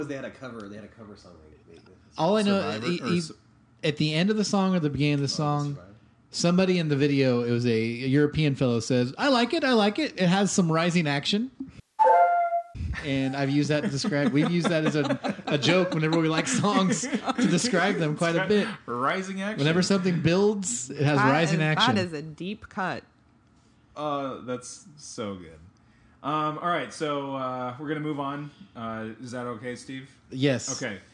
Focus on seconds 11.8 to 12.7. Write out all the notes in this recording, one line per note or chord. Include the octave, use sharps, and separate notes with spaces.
A5
C5
F5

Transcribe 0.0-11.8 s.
was they had a cover. They had a cover song. They- they- all I know, Survivor he- or he- s- at the end of the song or the beginning of the song, somebody in the video, it was a, a European fellow says, "I like it. I like it. It has some rising action."